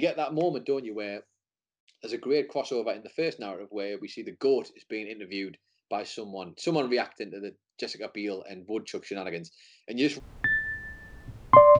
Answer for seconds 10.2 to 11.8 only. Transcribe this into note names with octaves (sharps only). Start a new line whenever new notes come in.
A6
D5 C6